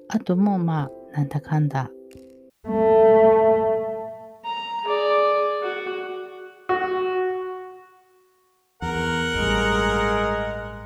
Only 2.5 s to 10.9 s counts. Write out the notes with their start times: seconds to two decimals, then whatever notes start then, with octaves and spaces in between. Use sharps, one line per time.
2.68 A3
4.44 A#5
4.84 G#4 D5
5.63 F#4
6.69 F#4
8.82 E2 A#4 F#5
9.34 A1 G2 G#3